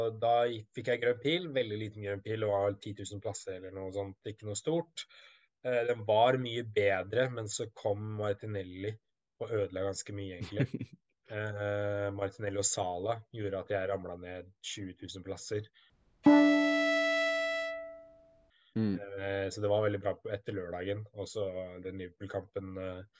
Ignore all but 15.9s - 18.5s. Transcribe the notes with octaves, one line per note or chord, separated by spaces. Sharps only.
D4 E5